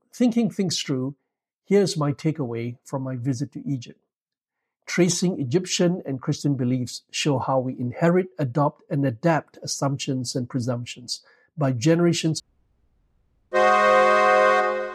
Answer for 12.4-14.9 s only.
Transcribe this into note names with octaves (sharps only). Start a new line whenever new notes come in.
G#3 F#4 C5 D#5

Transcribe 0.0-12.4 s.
thinking things through, here's my takeaway from my visit to Egypt. Tracing Egyptian and Christian beliefs show how we inherit, adopt, and adapt assumptions and presumptions by generations